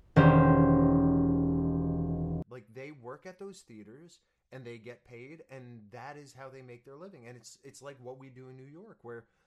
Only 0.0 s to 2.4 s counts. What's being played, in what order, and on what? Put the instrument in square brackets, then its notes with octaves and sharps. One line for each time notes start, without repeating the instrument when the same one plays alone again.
[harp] E1 D#3 C#4 G4 C5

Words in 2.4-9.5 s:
Like they work at those theaters and they get paid, and that is how they make their living. And it's it's like what we do in New York, where